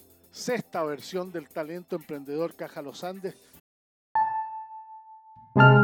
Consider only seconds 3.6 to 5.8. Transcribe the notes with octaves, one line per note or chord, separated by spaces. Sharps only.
A5
C3 G#3 G#4 A5 F6